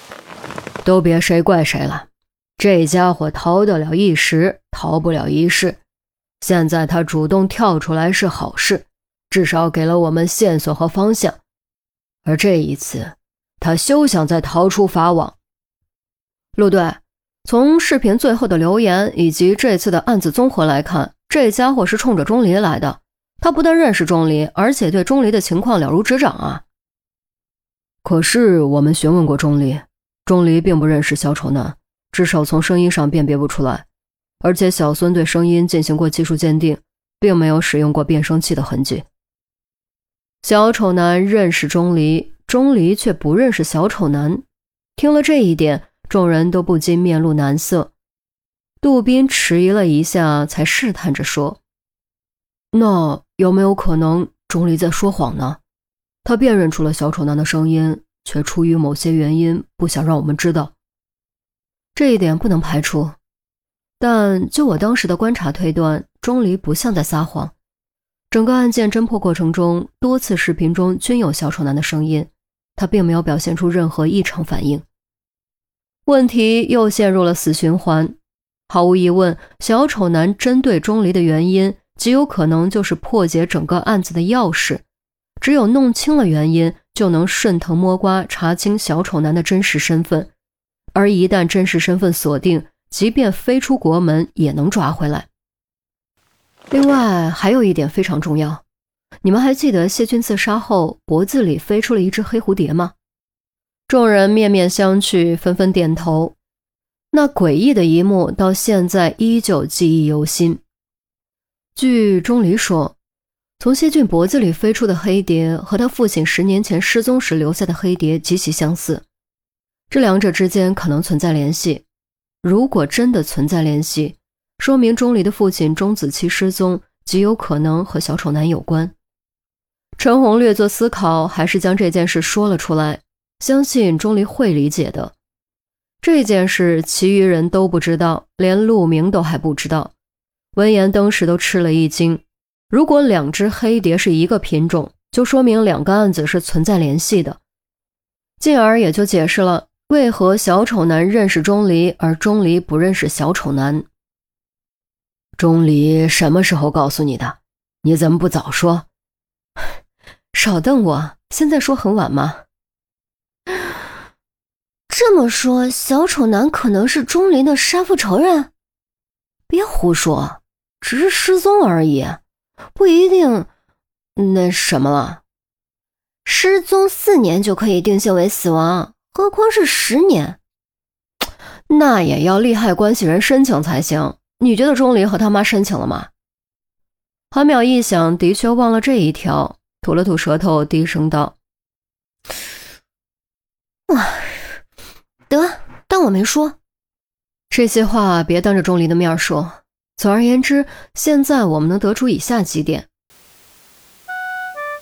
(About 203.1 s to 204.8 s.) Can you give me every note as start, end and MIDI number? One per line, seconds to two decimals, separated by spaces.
204.09 204.50 78
204.56 204.75 74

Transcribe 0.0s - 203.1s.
都别谁怪谁了，这家伙逃得了一时，逃不了一世。现在他主动跳出来是好事，至少给了我们线索和方向。而这一次，他休想再逃出法网。陆队，从视频最后的留言以及这次的案子综合来看，这家伙是冲着钟离来的。他不但认识钟离，而且对钟离的情况了如指掌啊。可是我们询问过钟离，钟离并不认识小丑男，至少从声音上辨别不出来。而且小孙对声音进行过技术鉴定，并没有使用过变声器的痕迹。小丑男认识钟离，钟离却不认识小丑男。听了这一点。众人都不禁面露难色，杜宾迟疑了一下，才试探着说：“那有没有可能钟离在说谎呢？他辨认出了小丑男的声音，却出于某些原因不想让我们知道。这一点不能排除，但就我当时的观察推断，钟离不像在撒谎。整个案件侦破过程中，多次视频中均有小丑男的声音，他并没有表现出任何异常反应。”问题又陷入了死循环。毫无疑问，小丑男针对钟离的原因，极有可能就是破解整个案子的钥匙。只有弄清了原因，就能顺藤摸瓜查清小丑男的真实身份。而一旦真实身份锁定，即便飞出国门，也能抓回来。另外，还有一点非常重要，你们还记得谢军自杀后脖子里飞出了一只黑蝴蝶吗？众人面面相觑，纷纷点头。那诡异的一幕到现在依旧记忆犹新。据钟离说，从谢俊脖子里飞出的黑蝶和他父亲十年前失踪时留下的黑蝶极其相似，这两者之间可能存在联系。如果真的存在联系，说明钟离的父亲钟子期失踪极有可能和小丑男有关。陈红略作思考，还是将这件事说了出来。相信钟离会理解的。这件事，其余人都不知道，连陆明都还不知道。闻言，当时都吃了一惊。如果两只黑蝶是一个品种，就说明两个案子是存在联系的，进而也就解释了为何小丑男认识钟离，而钟离不认识小丑男。钟离什么时候告诉你的？你怎么不早说？少瞪我！现在说很晚吗？这么说，小丑男可能是钟离的杀父仇人？别胡说，只是失踪而已，不一定那什么了。失踪四年就可以定性为死亡，何况是十年？那也要利害关系人申请才行。你觉得钟离和他妈申请了吗？韩淼一想，的确忘了这一条，吐了吐舌头，低声道：“唉。”得当我没说，这些话别当着钟离的面说。总而言之，现在我们能得出以下几点：